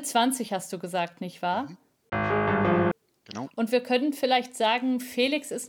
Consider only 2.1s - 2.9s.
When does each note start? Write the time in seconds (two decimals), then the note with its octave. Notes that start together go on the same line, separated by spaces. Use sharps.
2.12 G#1
2.30 G#3
2.47 G2
2.65 F3